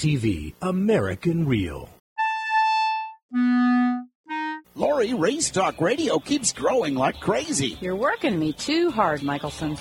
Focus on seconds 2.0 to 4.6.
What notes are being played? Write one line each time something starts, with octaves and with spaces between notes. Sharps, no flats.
A5
B3
D#4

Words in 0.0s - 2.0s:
TV, American Real.